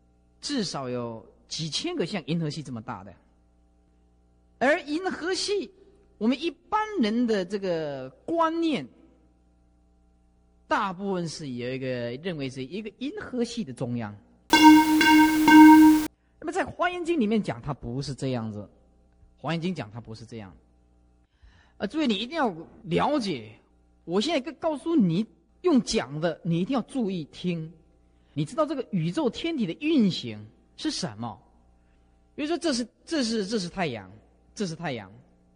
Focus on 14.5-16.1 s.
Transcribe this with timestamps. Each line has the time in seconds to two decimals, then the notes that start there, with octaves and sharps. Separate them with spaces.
14.53 D#4
15.01 D#4
15.48 D#4